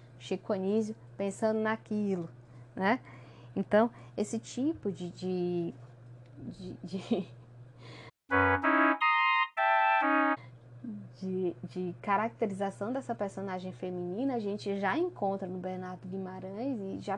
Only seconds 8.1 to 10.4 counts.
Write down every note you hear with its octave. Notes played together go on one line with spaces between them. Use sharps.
F#2 C#4 B4
C#4 D#4 E4
A#5 C6 D#6
E5 G5 A5
C#4 D#4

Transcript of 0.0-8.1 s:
Chico Anísio, pensando naquilo, né, então, esse tipo de, de, de,